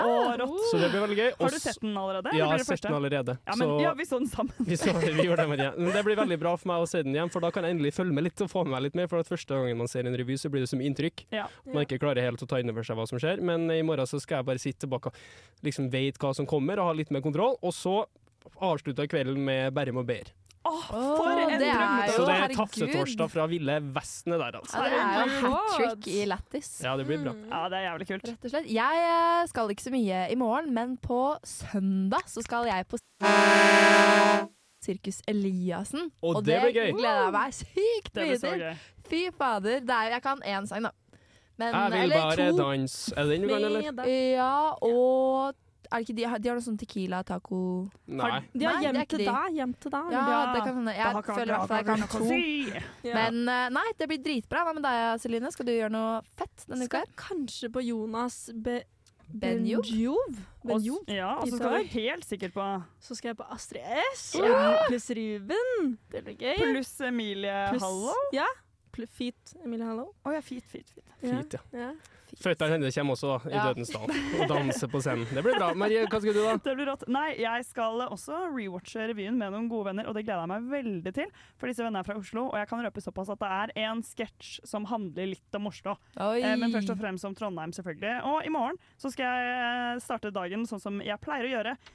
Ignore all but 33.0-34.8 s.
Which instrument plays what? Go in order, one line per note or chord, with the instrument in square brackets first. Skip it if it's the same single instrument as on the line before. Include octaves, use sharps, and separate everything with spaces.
[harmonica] G3 G#3 E4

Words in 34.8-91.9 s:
Sirkus Eliassen. Og det blir gøy. gleder jeg meg sykt mye til. Fy fader. Det er, jeg kan én sang, da. Men, Jeg vil eller bare danse. Er det den du kan, eller? Ja, og er ikke de, har- de har noe sånn Tequila taco Nei. De har gjemt hjem til deg, hjem til deg. Ja, Ja, det kan hende. Jeg føler i hvert fall jeg kan to. si. Men eh, nei, det blir dritbra. Hva med deg, Celine? Skal du gjøre noe fett denne uka? Skal kanskje på Jonas Be Benjov. Benjov. Ja, og så skal du helt sikkert på Så skal jeg på Astrid S. Ja! Pluss Ruben. Det blir gøy. Pluss Emilie Hallo. Ja. Feet Emilie Hallo. Å ja, fint, fint, fint. Fint, ja. ja. Føttene hennes kommer også i Ja. Dødens dal og danser på scenen. Det blir bra. Marie, hva skal du da? Det blir rått. Nei, jeg skal også rewatche revyen med noen gode venner, og det gleder jeg meg veldig til. For disse vennene er fra Oslo, og jeg kan røpe såpass at det er en sketsj som handler litt om Oslo. Oi. Eh, men først og fremst om Trondheim, selvfølgelig. Og i morgen så skal jeg starte dagen sånn som jeg pleier å gjøre,